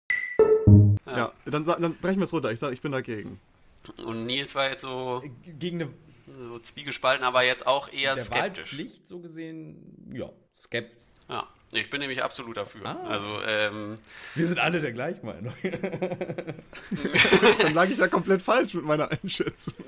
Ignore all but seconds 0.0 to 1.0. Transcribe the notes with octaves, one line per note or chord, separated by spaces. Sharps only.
B6
A4
G#2